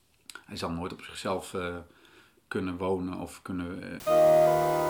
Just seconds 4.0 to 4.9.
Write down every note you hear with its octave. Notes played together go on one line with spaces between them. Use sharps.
D#2 D#3 A#3 F4 D#5
B4